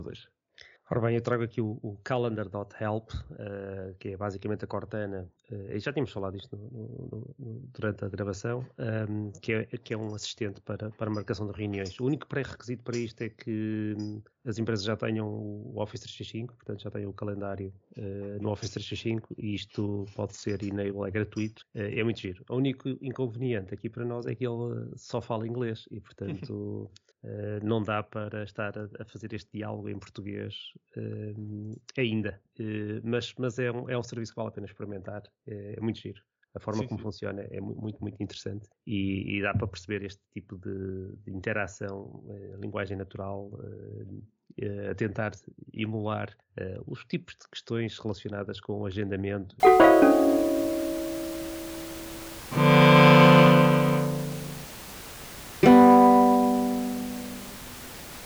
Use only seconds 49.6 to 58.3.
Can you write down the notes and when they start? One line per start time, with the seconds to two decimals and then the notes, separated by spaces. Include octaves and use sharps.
49.63 F#4 A4 F#5
49.80 E4 C5 C#5 D#5 F5
50.02 C#4 D4 A4
52.55 D3 F3 B3
55.63 G3 B3